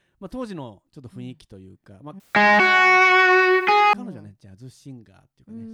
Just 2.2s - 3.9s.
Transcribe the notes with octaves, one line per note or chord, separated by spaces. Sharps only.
G#3
F#4
G#4